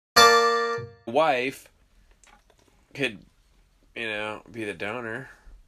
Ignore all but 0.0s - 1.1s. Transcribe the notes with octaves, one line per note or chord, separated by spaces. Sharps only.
A#3 D5 A5 D6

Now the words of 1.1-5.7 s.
wife, could, you know, be the donor,